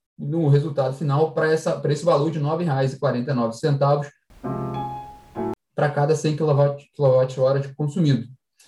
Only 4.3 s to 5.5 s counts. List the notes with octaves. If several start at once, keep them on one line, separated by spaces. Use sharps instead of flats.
C#2 C3 F3 G#3
G#5
A2 F#3 A3 G#5